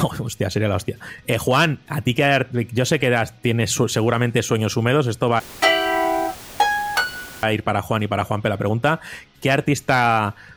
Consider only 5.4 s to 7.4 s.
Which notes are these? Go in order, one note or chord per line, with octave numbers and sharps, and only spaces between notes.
E4 G4 F#5
G#5
F#6